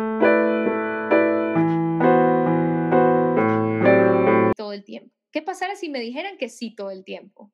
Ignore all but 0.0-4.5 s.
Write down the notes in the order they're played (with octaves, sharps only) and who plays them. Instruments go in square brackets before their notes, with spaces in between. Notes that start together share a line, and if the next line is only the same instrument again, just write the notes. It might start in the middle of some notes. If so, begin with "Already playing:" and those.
Already playing: [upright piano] A3
E4 B4 D5
A3
E4 B4 D5
E3
B3 F#4 C5
E3
B3 F#4 C5
A2
F#3 C4 G4 D5
A2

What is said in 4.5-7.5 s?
todo el tiempo. ¿Qué pasara si me dijeran que sí todo el tiempo?